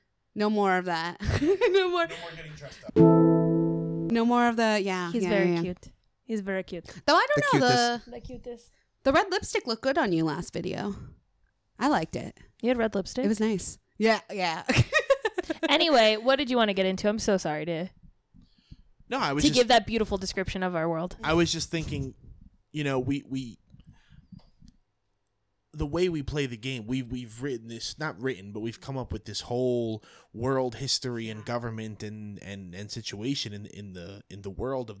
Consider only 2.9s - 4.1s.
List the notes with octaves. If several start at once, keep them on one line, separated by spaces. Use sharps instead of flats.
E3 C4 E4 A4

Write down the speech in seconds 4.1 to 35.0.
No more of the yeah. He's yeah, very yeah. cute. He's very cute. Though I don't The know the The cutest. the red lipstick looked good on you last video. I liked it. You had red lipstick. It was nice. Yeah, yeah. anyway, what did you want to get into? I'm so sorry to No, I was to just give that beautiful description of our world. I was just thinking, you know, we we the way we play the game, we've we've written this not written, but we've come up with this whole world history and government and and and situation in in the in the world of